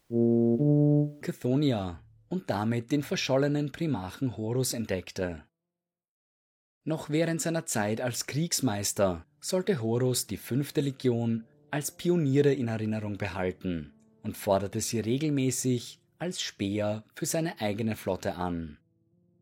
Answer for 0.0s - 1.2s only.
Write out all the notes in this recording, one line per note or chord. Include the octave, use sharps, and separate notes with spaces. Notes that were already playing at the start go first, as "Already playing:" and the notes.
A#2
D3